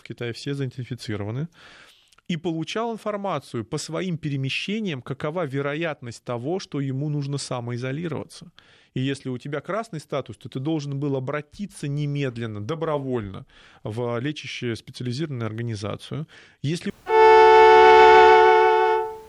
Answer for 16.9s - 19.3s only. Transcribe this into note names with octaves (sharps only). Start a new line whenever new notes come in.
F#4 A4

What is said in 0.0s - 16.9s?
Китае все заидентифицированы, и получал информацию по своим перемещениям, какова вероятность того, что ему нужно самоизолироваться. И если у тебя красный статус, то ты должен был обратиться немедленно, добровольно в лечащую специализированную организацию. Если